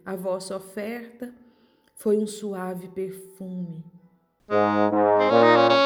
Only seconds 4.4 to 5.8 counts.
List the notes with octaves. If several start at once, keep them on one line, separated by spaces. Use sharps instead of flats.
G#2 G#3
G#2
C4
A#2 C#4
D#4
C#4
C#4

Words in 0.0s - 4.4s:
a vossa oferta, foi um suave perfume,